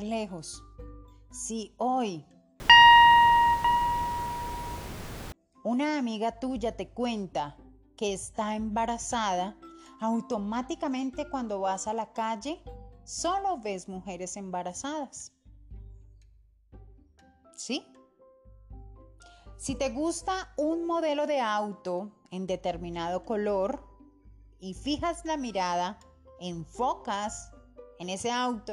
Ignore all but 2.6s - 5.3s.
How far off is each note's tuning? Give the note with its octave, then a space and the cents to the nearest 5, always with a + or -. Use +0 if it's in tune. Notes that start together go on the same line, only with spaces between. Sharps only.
A#5 +20
A#5 +40